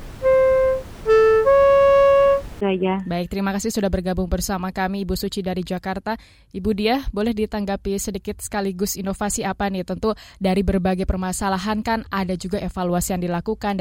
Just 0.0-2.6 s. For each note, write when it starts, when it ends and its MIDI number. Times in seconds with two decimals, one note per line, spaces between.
0.24 0.75 72
1.08 1.41 69
1.46 2.34 73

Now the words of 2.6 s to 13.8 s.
aja. Baik, terima kasih sudah bergabung bersama kami Ibu Suci dari Jakarta. Ibu Dia, boleh ditanggapi sedikit sekaligus inovasi apa nih? Tentu dari berbagai permasalahan kan ada juga evaluasi yang dilakukan